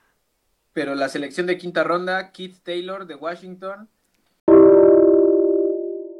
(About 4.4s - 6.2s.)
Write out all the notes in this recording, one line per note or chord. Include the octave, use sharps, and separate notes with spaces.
E4 F4 G4 D5 D#5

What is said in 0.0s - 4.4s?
pero la selección de quinta ronda, Keith Taylor de Washington,